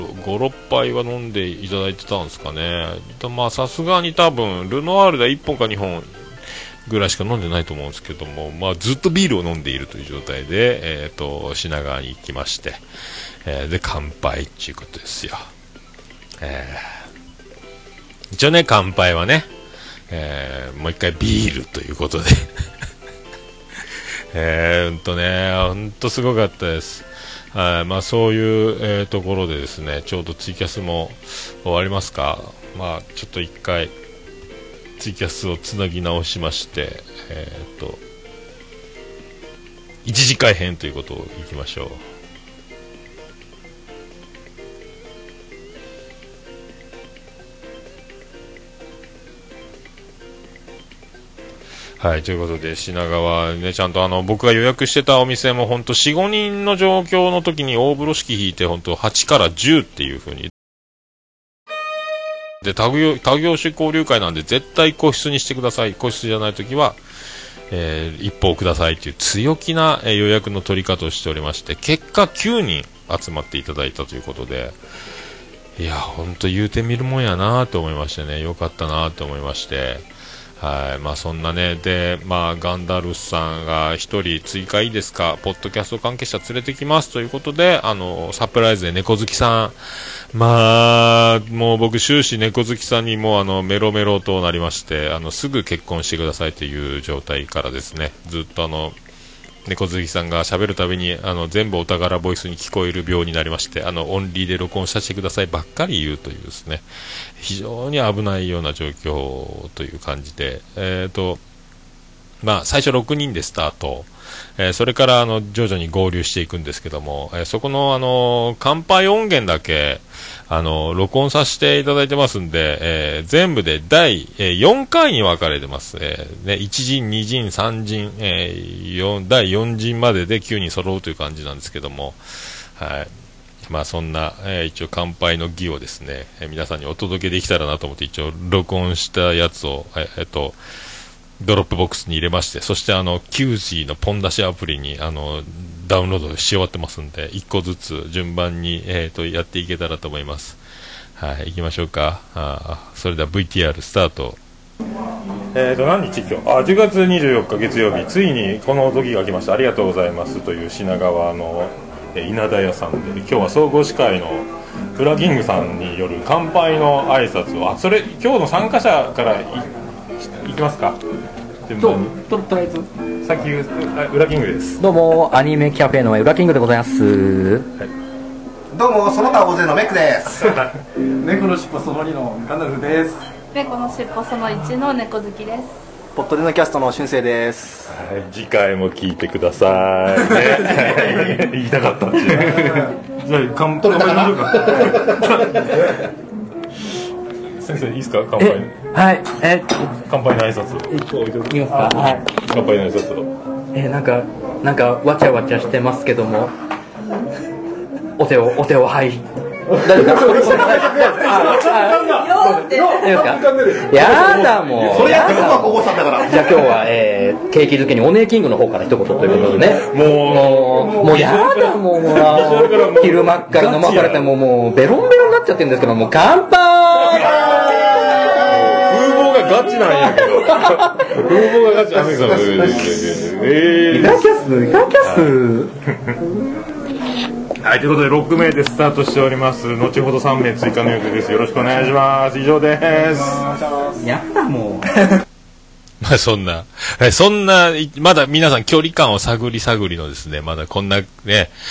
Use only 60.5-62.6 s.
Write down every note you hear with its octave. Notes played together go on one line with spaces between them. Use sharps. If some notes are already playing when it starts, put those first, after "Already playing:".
D#5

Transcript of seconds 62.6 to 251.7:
で、他業、他業種交流会なんで絶対個室にしてください。個室じゃない時は、えー、一報くださいっていう強気な、えー、予約の取り方をしておりまして、結果9人 集まっていただいたということで、いや、ほんと言うてみるもんやなと思いましてね、よかったなと思いまして、はい。まあ、そんなね、で、まあ、ガンダルスさんが1 人追加いいですか、ポッドキャスト関係者連れてきます。ということで、あのサプライズで猫好きさん、まあ、もう僕、終始猫好きさんにもあのメロメロとなりまして、あのすぐ結婚してくださいという状態からですね、ずっとあの猫好きさんが喋るたびにあの全部お宝ボイスに聞こえる病になりましてあのオンリーで録音させてくださいばっかり言うというですね。非常に危ないような状況という感じで、えーと まあ、最初6人でスタート、えー、それからあの徐々に合流していくんですけども、えー、そこのあの乾杯音源だけ あの録音させていただいてますんで、えー、全部で第、え、4回に分かれてます、えね、1陣、2陣、3陣、えー、第4陣までで9人揃うという感じなんですけども、はい。まあ、そんな、えー、一応乾杯の儀をですね、えー、皆さんにお届けできたらなと思って一応録音したやつを、えー、えっと ドロップボックスに入れまして、そしてあの、QG のポン出しアプリに、あの、ダウンロードし終わってますんで、1個ずつ順番に、えーと、やっていけたらと思います。はい、行きましょうか。あそれでは VTR スタート。えーと、何日今日？あ、10月24日月曜日、ついにこの時が来ました。ありがとうございますという品川の、え、稲田屋さんで、今日は総合司会のフラキングさんによる乾杯の挨拶を、あ、それ、今日の参加者からいいきますか？順番に。ととりあえず。さっき裏キングです。どうもアニメキャフェの裏キングでございます、はい、どうもその他大勢のメックです。猫の尻尾その2のガンダルフです。猫の尻尾その1の猫好きです。ポットでのキャストの俊生です、はい、次回も聞いてください、ね、 言いたかった じゃあ乾杯しましょうか？先生いいですか？乾杯。はいえ。乾杯の挨拶いきますか？はい。乾杯の挨拶えなんかなんかわちゃわちゃしてますけども。お手をお手をはい。大丈夫？ですかやだもう。それやって僕はだから。じゃあ今日は、えー、ケーキ漬けにお姉キングの方から一言ということでね。もう、もうやだもう、昼間っから飲まされてももうベロンベロンになっちゃってるんですけども、乾杯ガチなんやけど。風貌がガチ。アメさん。えー。イカキャス、イカキャス。はい、ということで6名でスタートしております。後ほど3名追加の予定です。よろしくお願いします。以上です。やったもう。まあそんな、そんな、まだ皆さん距離感を探り探りのですね、まだこんなね、